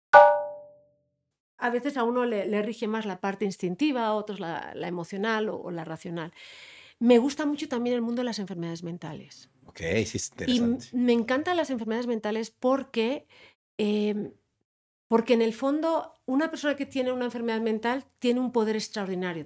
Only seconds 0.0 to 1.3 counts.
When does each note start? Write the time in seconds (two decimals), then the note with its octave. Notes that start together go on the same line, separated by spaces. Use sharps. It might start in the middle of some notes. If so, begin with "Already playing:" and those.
0.13 D5 G5 G#5 A#5 D6 F#6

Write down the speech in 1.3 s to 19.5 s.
a veces a uno le, le rige más la parte instintiva, a otros la, la emocional o, o la racional. Me gusta mucho también el mundo de las enfermedades mentales. Ok, sí es Y interesante. me encantan las enfermedades mentales porque, eh, porque en el fondo una persona que tiene una enfermedad mental tiene un poder extraordinario